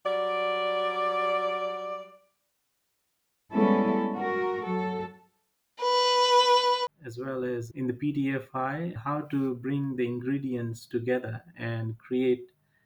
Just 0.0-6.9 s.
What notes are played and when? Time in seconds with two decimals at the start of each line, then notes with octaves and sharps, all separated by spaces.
0.06 F#3 G3 D5
3.53 G3 G#3 B3 C#4 E4 A4
4.16 F#4 A#4
4.63 F#3 A4
5.81 B4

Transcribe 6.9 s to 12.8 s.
as well as in the PTFI how to bring the ingredients together and create